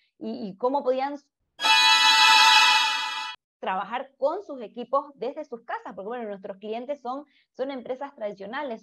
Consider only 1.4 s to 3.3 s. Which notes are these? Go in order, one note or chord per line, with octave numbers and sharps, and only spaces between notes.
A5 B5 D#6 E6 F#6 G#6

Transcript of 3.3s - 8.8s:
trabajar con sus equipos desde sus casas, porque bueno, nuestros clientes son, son empresas tradicionales,